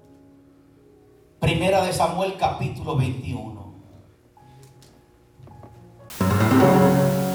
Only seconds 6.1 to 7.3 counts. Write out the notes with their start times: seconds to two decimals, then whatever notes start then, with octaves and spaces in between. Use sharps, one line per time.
6.21 F#2
6.30 G#2
6.40 A2
6.51 C3
6.60 C#2 C#3 F#3 C#4 F#4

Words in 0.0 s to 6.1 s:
Primera de Samuel capítulo 21.